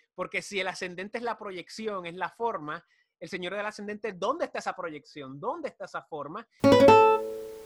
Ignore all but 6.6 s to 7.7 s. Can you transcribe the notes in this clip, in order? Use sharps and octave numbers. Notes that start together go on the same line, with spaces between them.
C#4
B4
C#4
A4